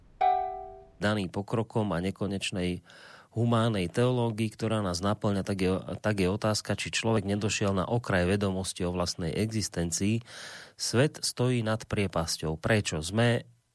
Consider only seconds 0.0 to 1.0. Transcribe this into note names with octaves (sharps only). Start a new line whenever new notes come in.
G4 E5 F#5 G5